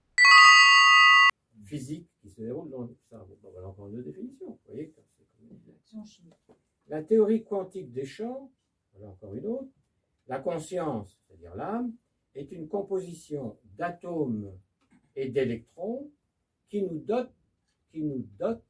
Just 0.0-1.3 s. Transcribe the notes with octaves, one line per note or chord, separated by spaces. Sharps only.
B6
C#6
D#6
F7
B6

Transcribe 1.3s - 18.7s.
physiques qui se déroulent dans le cerveau. voilà encore une définition. Vous La théorie quantique des champs, voilà encore une autre. La conscience, c'est-à-dire l'âme, est une composition d'atomes et d'électrons qui nous dotent qui nous dote